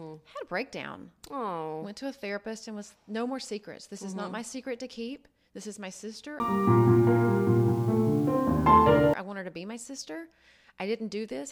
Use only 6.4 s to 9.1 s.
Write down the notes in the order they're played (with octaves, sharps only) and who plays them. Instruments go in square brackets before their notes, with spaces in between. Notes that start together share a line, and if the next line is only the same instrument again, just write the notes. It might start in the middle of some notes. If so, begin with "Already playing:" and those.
Already playing: [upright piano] A#3 A#5 D6
G3
A#2
A#2
A#3
G3
A#2
A#2
A3
D3
C4
D#2
A3 A5 C6
D3 A#4 D5